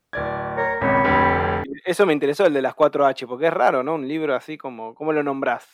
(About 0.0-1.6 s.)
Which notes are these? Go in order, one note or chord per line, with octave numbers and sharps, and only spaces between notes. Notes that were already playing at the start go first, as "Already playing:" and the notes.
D1 D5 G#6
A#4 C#5 A#5
G#1 C#2 A#2 C4 C#5 B5
F1 D2 G4